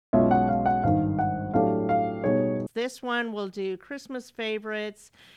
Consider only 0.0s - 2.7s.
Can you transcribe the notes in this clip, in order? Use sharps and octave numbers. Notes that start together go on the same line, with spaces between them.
B1 B2 G#3 C#4 F4 E5
F#5
F5
F#5
G#1 G2 D#3 F5
F#5
A2 F#3 A3 D4 G4 F5
F5
B2 G3 B3 D#4 G#4 C#5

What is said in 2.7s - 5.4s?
This one will do Christmas favorites,